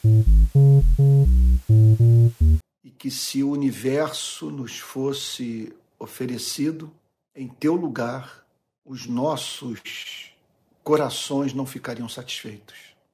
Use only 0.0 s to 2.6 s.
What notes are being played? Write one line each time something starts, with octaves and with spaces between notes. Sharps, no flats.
A2
G#1
C#3
E1
C#3
B1
A2
A#2
D#2